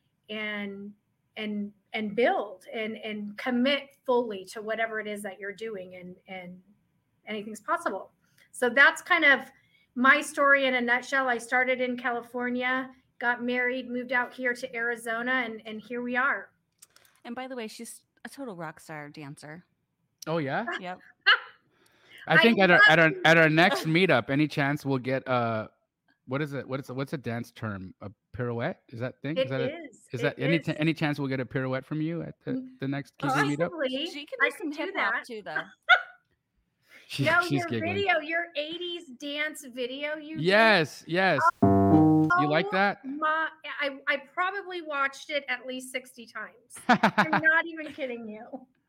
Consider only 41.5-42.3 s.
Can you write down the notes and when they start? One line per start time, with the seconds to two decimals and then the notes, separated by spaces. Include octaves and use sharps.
41.63 G2
41.91 D#3